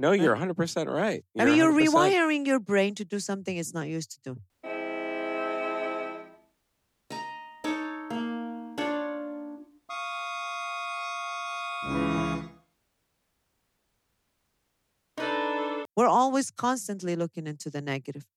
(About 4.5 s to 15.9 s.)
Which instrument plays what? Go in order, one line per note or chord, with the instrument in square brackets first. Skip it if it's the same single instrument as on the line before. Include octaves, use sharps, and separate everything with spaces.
[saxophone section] F3 G#3 C4 E4
[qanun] D#5 A#5
D#4 A4 C#5 D6
A#3
D4 F4 C#5 D5
[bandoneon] F5 C#6 D#6
[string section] C#2 E3
[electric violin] D4 A4 [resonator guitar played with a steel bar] D#4 B4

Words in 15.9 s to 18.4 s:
We're always constantly looking into the negative.